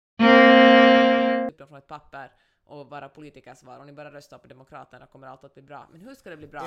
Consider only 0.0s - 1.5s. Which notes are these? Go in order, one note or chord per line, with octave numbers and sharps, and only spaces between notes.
A#3 C4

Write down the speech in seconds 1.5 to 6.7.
upp dem från ett papper och vara politikersvar. Om ni bara röstar på Demokraterna kommer allt att bli bra. Men hur ska det bli bra?